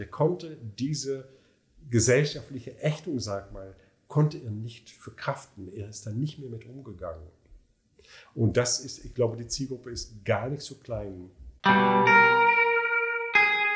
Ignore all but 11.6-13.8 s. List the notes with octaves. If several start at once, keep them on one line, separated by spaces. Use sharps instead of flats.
B2 G3
A#4
G#4